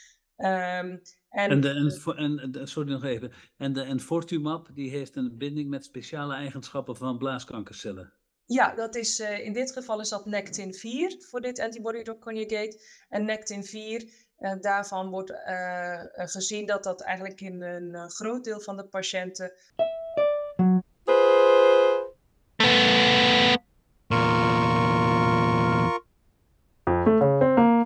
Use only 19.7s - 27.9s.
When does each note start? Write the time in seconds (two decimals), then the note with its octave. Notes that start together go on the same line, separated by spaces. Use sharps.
19.79 E5
20.17 D5
20.59 F#3
21.07 F4 G#4 B4 C5
22.60 A3 B3
24.11 E2 A#2 F4 A#4 C#6
26.87 F2
27.06 A3
27.21 C#3
27.41 C4
27.57 A#3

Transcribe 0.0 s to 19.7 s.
Um, en, en, de, en, en, sorry nog even. En de enfortumab die heeft een binding met speciale eigenschappen van blaaskankercellen. Ja, dat is, uh, in dit geval is dat Nectin-4 voor dit antibody-drug conjugate. En Nectin-4, uh, daarvan wordt uh, gezien dat dat eigenlijk in een groot deel van de patiënten